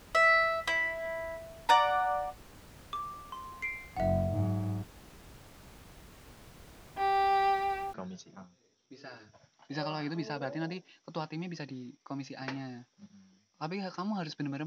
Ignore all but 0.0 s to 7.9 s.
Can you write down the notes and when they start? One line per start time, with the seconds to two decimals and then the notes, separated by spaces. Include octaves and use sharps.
0.15 E5
0.68 E4
1.69 D5 F#5 A#5
2.93 D6
3.32 C6
3.62 C7 D7
3.97 F#1 E5 F#5
4.33 G#2 F#3
6.98 G4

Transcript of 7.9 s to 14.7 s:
komisi A. bisa bisa kalau gitu bisa berarti nanti ketua timnya bisa di komisi A nya Hmm. tapi ya kamu harus benar-benar